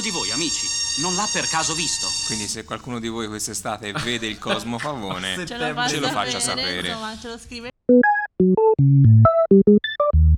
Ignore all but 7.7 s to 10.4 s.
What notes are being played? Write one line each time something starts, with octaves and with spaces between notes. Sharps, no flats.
B3
G#5
F#3
A4
C#3
A2
E5
G3
G#3
A6
D5
D#2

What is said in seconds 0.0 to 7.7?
di voi, amici, non l'ha per caso visto? Quindi se qualcuno di voi quest'estate vede il Cosmo Pavone, ce lo, ce lo faccia sapere, insomma, ce lo scrive